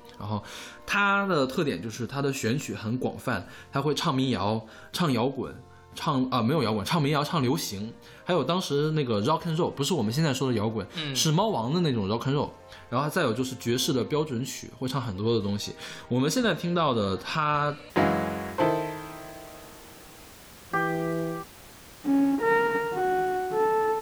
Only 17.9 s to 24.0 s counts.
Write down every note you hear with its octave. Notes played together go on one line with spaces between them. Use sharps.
F#2 E3 G#3 F#4 F5
D#3 E4 A4 C5
E3 G4
C#4
A#4
F#4
A4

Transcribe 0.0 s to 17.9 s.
然后他的特点就是他的选曲很广泛，他会唱民谣、唱摇滚、唱啊没有摇滚，唱民谣、唱流行，还有当时那个 rock and roll，不是我们现在说的摇滚，嗯是猫王的那种 rock and roll。然后再有就是爵士的标准曲，会唱很多的东西。我们现在听到的他